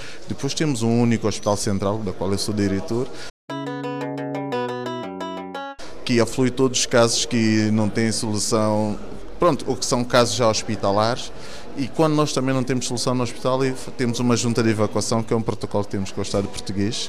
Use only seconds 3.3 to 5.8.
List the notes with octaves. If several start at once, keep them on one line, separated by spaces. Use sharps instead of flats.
C#3 E4
B3
B3
B2
B2
G3
B2 B3
B3
E4
F#2 G3
E4
G3
C#4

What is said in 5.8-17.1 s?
que aflui todos os casos que não têm solução pronto, o que são casos já hospitalares e quando nós também não temos solução no hospital temos uma junta de evacuação que é um protocolo que temos com o Estado português,